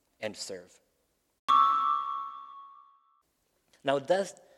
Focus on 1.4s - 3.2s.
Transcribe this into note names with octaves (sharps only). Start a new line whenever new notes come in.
C#6 D6 E6